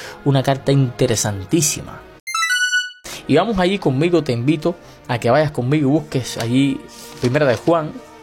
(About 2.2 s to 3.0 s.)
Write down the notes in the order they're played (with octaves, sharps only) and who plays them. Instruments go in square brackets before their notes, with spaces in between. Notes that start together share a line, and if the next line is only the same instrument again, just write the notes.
[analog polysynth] C7
E6
B6
F#6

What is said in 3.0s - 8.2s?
Y vamos allí conmigo, te invito a que vayas conmigo y busques allí, primera de Juan